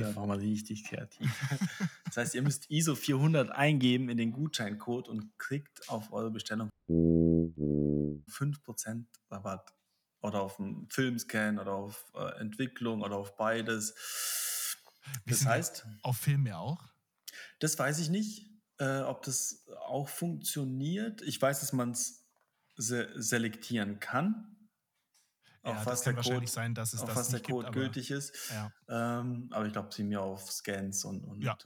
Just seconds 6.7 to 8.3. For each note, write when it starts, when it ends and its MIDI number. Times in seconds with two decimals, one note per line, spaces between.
6.89 7.43 40
7.58 8.14 38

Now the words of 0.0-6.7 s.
Da, da waren wir richtig kreativ. das heißt, ihr müsst ISO 400 eingeben in den Gutscheincode und kriegt auf eure Bestellung